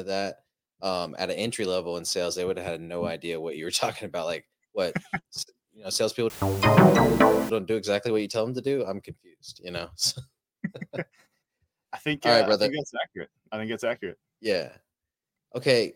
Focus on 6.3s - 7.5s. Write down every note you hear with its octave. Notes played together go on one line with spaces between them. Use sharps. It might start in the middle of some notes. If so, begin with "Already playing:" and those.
G2
A2 C#3 D#4 D#5 C6 D#7
C3 D#3 E3 F#3 G3
C2 A#2 D3 A#3 B6
A3 C4 E4 B4 D5